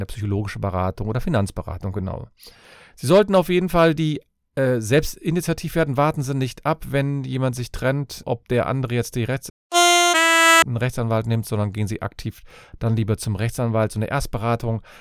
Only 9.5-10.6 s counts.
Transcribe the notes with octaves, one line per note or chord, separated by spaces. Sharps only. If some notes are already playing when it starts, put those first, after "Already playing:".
F4
E4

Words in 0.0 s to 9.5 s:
psychologische Beratung oder Finanzberatung genau. Sie sollten auf jeden Fall die äh, selbst initiativ werden, warten Sie nicht ab, wenn jemand sich trennt, ob der andere jetzt die Rechts